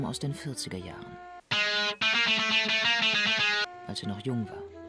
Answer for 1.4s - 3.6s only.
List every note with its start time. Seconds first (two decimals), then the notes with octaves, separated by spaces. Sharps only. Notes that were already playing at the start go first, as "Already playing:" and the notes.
1.52 G#3
2.03 A3
2.15 A#3
2.28 A3
2.39 A3
2.52 A3
2.70 A3
2.85 A#3
3.02 A3
3.15 G#3
3.27 A3
3.40 G#3